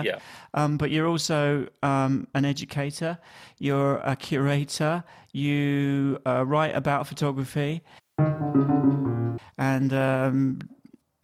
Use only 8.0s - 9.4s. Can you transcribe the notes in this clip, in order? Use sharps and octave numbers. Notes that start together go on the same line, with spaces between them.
D#3
D3
C#3
D3
C#3
A#2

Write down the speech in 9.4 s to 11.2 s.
and. Um,